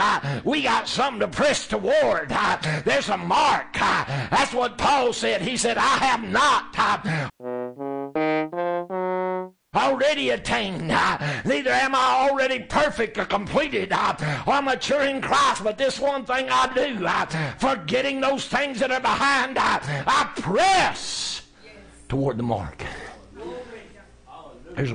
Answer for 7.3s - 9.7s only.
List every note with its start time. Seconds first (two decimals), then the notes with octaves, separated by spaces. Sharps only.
7.42 B2
7.79 C#3
8.15 D#3
8.53 F3
8.90 F#3